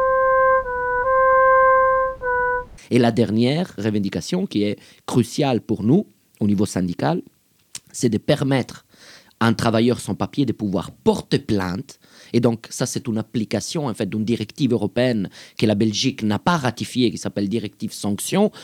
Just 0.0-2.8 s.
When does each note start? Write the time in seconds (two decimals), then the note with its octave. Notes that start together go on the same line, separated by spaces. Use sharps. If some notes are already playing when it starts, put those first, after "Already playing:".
Already playing: C5
0.65 B4
1.05 C5
2.23 B4